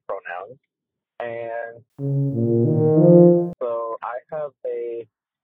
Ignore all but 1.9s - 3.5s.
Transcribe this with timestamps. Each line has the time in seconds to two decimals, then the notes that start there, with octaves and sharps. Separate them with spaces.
1.99 C#3
2.33 A#2
2.66 D#3
2.99 F3